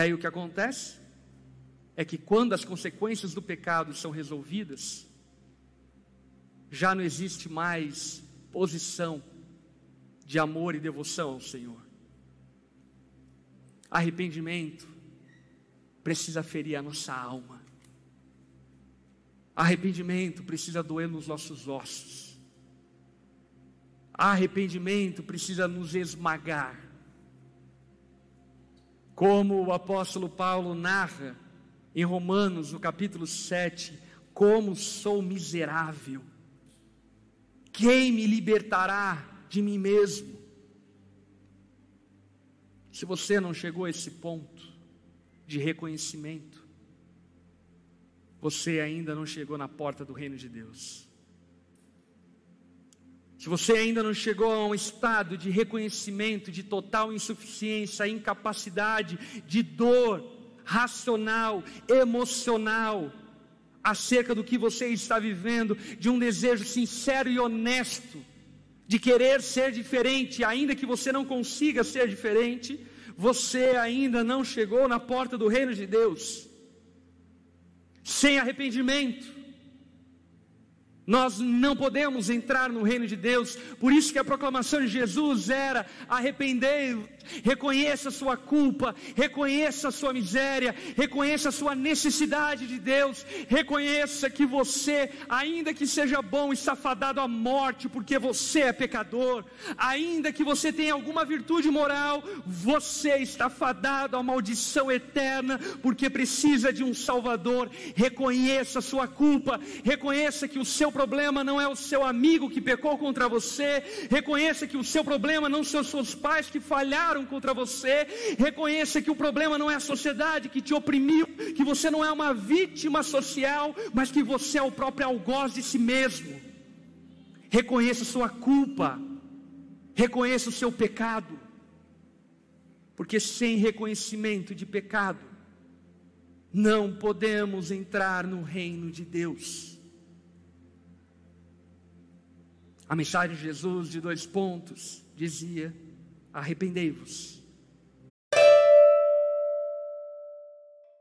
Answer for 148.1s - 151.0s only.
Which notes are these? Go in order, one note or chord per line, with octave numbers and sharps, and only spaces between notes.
D5 E5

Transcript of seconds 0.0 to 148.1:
aí o que acontece? É que quando as consequências do pecado são resolvidas, já não existe mais posição de amor e devoção ao Senhor. Arrependimento precisa ferir a nossa alma. Arrependimento precisa doer nos nossos ossos. Arrependimento precisa nos esmagar. Como o apóstolo Paulo narra em Romanos, no capítulo 7, como sou miserável. Quem me libertará de mim mesmo? Se você não chegou a esse ponto de reconhecimento, você ainda não chegou na porta do reino de Deus. Se você ainda não chegou a um estado de reconhecimento de total insuficiência, incapacidade, de dor racional, emocional, acerca do que você está vivendo, de um desejo sincero e honesto de querer ser diferente, ainda que você não consiga ser diferente, você ainda não chegou na porta do reino de Deus. Sem arrependimento, nós não podemos entrar no reino de Deus, por isso que a proclamação de Jesus era: arrependei reconheça a sua culpa, reconheça a sua miséria, reconheça a sua necessidade de Deus, reconheça que você, ainda que seja bom, está fadado à morte, porque você é pecador, ainda que você tenha alguma virtude moral, você está fadado à maldição eterna, porque precisa de um Salvador. Reconheça a sua culpa, reconheça que o seu problema não é o seu amigo que pecou contra você, reconheça que o seu problema não são seus pais que falharam contra você. Reconheça que o problema não é a sociedade que te oprimiu, que você não é uma vítima social, mas que você é o próprio algoz de si mesmo. Reconheça sua culpa, reconheça o seu pecado, porque sem reconhecimento de pecado, não podemos entrar no reino de Deus. A mensagem de Jesus de dois pontos dizia: arrependei-vos